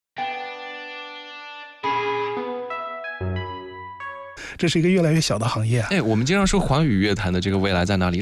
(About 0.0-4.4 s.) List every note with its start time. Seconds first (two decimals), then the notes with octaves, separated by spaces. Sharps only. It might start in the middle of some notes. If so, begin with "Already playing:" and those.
0.18 B3 D4 G5
1.84 A#2 C#4 G#4 B5
2.37 B3
2.70 E5
3.04 G#5
3.21 F#2
3.36 B5
4.00 C#5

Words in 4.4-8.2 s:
这是一个越来越小的行业啊。哎，我们经常说华语乐坛的这个未来在哪里？